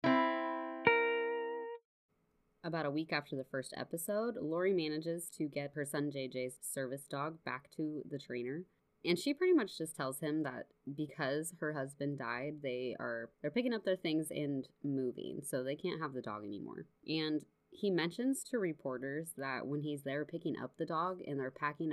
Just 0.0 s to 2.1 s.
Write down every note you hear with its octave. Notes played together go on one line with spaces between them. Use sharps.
C4 E4
A#4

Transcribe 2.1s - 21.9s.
About a week after the first episode, Lori manages to get her son JJ's service dog back to the trainer. And she pretty much just tells him that because her husband died, they are they're picking up their things and moving, so they can't have the dog anymore. And he mentions to reporters that when he's there picking up the dog and they're packing